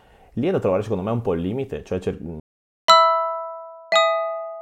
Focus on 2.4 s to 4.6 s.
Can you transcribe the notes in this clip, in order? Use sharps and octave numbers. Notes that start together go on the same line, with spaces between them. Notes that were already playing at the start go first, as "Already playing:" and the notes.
E5 B5 E6
E5 G#5 D#6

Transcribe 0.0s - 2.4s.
Lì è da trovare secondo me un po' il limite, cioè cer-